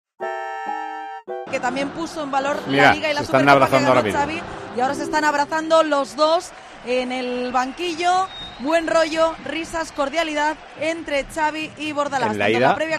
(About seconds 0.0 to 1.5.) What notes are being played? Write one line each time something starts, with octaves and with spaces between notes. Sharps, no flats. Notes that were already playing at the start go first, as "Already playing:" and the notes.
F#4 A4 A#4 E5 G5 A#5
D#4 G#5
F#4 B4 E5 G5